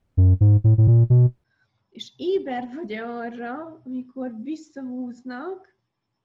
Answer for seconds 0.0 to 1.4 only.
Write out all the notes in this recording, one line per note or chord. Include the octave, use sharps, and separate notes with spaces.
F#2
G#2
A2
A2
A#2
B2